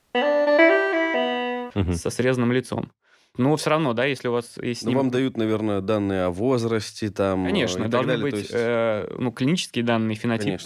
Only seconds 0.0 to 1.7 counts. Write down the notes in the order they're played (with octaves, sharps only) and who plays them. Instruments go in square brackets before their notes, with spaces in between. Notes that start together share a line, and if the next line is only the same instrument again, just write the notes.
[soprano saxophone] B3
D4
D4
E4
G4
E4
B3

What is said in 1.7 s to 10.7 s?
со срезанным лицом. Но все равно, да, если у вас есть... Ну, снимок- вам дают, наверное, данные о возрасте, там, э, и Конечно, так должны далее, быть есть- э, ну, клинические данные, фенотип Конечно.